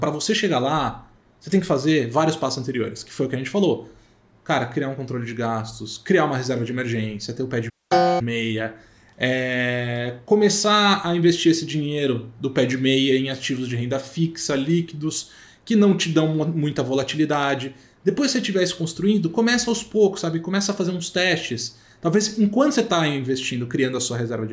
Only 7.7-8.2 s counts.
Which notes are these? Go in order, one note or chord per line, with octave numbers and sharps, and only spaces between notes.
F3 F#5